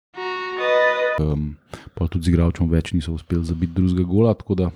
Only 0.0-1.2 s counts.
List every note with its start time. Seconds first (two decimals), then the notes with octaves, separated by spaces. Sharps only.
0.15 F#4 A#5
0.59 B4 D#5 D#6 A6